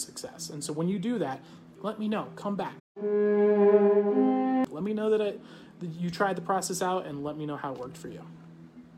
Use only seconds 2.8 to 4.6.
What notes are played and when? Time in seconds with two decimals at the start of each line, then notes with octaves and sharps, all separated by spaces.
3.01 G#3
4.11 C4